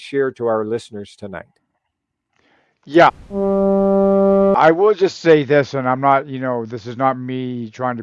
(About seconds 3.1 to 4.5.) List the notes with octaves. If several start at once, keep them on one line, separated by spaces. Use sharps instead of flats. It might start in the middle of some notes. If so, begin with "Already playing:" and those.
G3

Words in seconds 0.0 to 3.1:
share to our listeners tonight? Yeah,